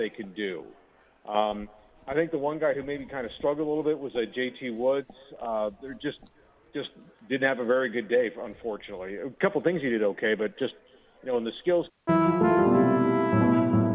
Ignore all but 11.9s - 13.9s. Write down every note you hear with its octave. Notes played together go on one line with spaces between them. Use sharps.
E3 E4
F3
A3 F4
G3
B2
C3 E4
A2
B2
A2